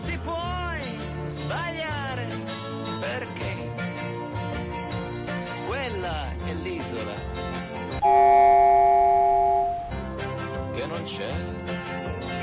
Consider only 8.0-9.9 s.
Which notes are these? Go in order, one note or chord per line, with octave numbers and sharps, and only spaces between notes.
G4 F5 G#5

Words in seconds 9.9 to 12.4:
che non c'è.